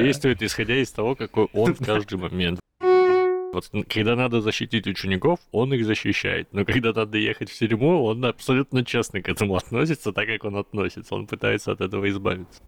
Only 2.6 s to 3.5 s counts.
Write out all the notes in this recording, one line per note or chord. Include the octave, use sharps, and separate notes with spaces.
F#4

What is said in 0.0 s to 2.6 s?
действует, исходя из того, какой он в каждый момент.